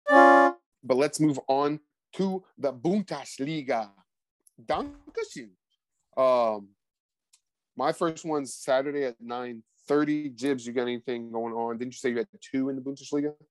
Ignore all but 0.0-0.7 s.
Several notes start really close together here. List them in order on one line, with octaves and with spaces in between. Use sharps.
D5 C#4 F4